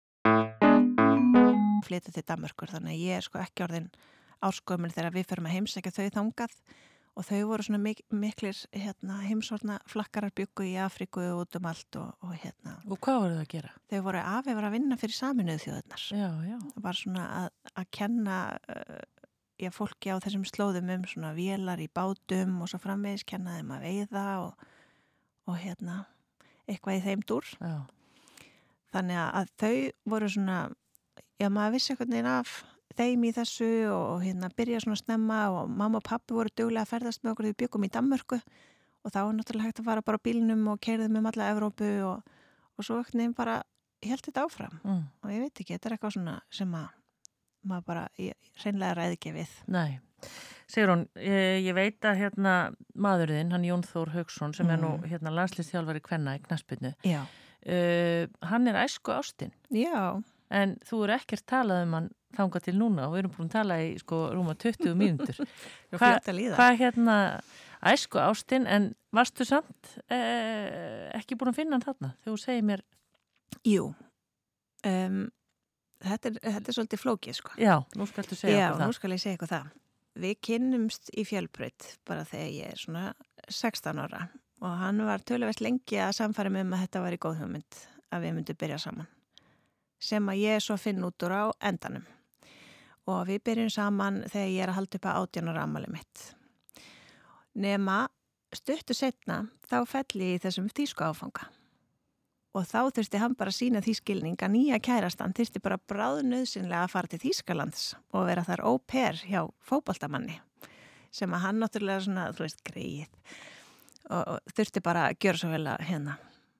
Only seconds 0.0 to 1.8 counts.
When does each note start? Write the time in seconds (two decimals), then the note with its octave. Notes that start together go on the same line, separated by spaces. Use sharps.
0.25 A2
0.62 G#3 B3 D4 G#4
0.98 A2 C#4
1.17 B3
1.34 G#3 B3
1.53 G#3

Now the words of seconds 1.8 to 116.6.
að flytja til Danmarkur þannig að ég er sko ekki orðin áskömmil þegar við förum að heimsækja þau þangað. Og þau voru svona mik miklir hérna, heimsorna flakkarar byggu í Afriku út um allt og, og hérna. Og hvað voru það að gera? þau voru afi var að vinna fyrir saminuð þjóðunar Já, já, það var svona að, að kenna uh, já, fólki á þessum slóðum um svona vélar í bátum og svo framvegis kenna þeim að veiða og, og hérna eitthvað í þeim dúr. Já, þannig að þau voru svona já maður vissi eitthvað neginn af þeim í þessu og hérna byrja svona snemma og mamma og pappi voru duglega að ferðast með okkur því við byggum í Danmörku og þá er náttúrulega hægt að fara bara á bílnum og keirðum um alla Evrópu og, og svo ekkert nefn bara held þetta áfram mm. og ég veit ekki, þetta er eitthvað svona sem að maður bara reynlega ræði ekki við. Nei, segur hún, ég, veit að hérna maðurðinn, hann Jón Þór Haugsson sem mm. er nú mm. hérna landslýstjálfari kvenna í Knaspinu, uh, hann er æsku ástinn. Já. En þú eru ekkert talað um hann þanga til núna og við erum búin að tala í sko rúma 20 mínútur. Hvað hva, hérna æsku ástinn en varstu samt eh, ekki búin að finna hann þarna þegar þú segir mér Jú um, þetta, er, þetta er svolítið flókið sko. Já, nú skaltu segja Já, eitthvað það. nú skal ég segja eitthvað það. Við kynnumst í fjölbreytt bara þegar ég er svona 16 ára. Og hann var töluvert lengi að samfæra með um að þetta var í góð hugmynd að við myndum byrja saman. Sem að ég svo finn út úr á endanum. Og við byrjum saman þegar ég er að halda upp að átjánar amali mitt. Nema stuttu setna þá fell ég í þessum tísku áfanga og þá þurfti hann bara sína því skilning að nýja kærastan þurfti bara bráðnöðsynlega að fara til Þýskalands og vera þar óper hjá fókbaltamanni sem að hann náttúrulega svona, þú veist, greið og þurfti bara að gera svo vel að hérna